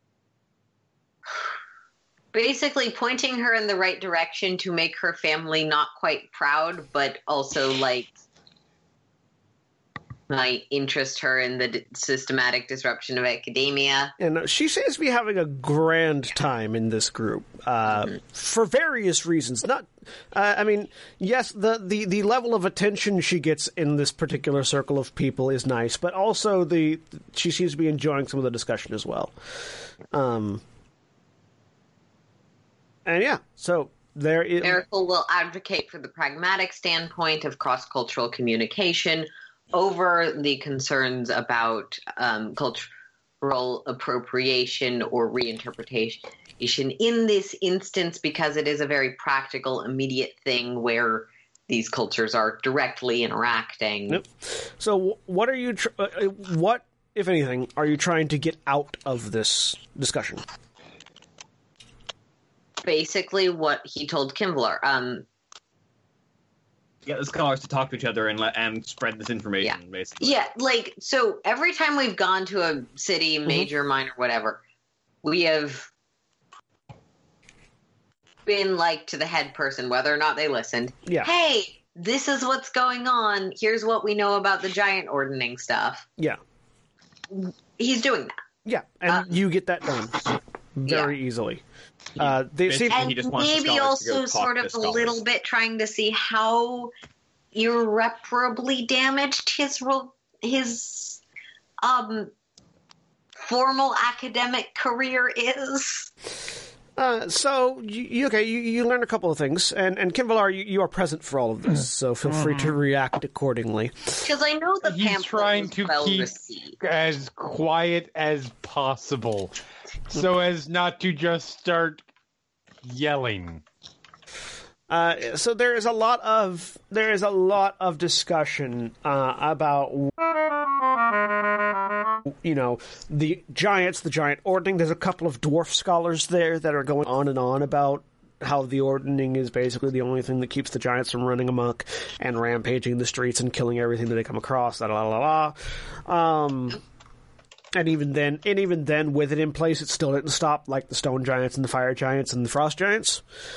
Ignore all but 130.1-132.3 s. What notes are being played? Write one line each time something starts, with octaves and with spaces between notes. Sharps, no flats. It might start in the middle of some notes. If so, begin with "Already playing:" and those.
E4
D#4
D4
C#4
C4
A#3
G#3
G#3
G#3
G#3
G3
G#3
A3